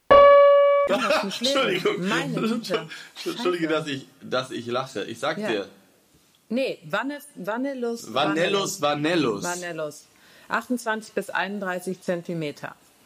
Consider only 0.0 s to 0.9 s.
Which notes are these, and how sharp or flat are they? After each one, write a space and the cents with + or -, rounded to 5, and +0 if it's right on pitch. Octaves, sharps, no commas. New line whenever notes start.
C#5 +40